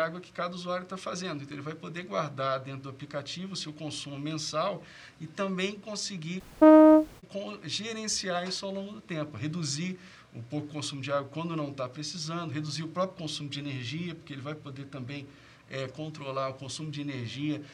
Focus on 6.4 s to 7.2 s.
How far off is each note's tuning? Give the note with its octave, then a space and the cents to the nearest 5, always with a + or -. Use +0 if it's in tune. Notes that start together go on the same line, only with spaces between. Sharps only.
D#4 +0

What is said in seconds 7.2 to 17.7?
com, gerenciar isso ao longo do tempo, reduzir um pouco o consumo de água quando não está precisando, reduzir o próprio consumo de energia, porque ele vai poder também é, controlar o consumo de energia